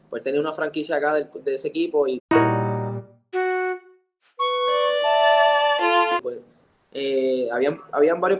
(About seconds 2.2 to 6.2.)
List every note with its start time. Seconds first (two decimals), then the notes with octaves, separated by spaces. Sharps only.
2.31 A#2 G3 D#4 E4 F#4 A#4 C#5
3.33 F#4
4.39 B4 C#6
4.71 D5
5.03 E5 A5
5.81 F4 A4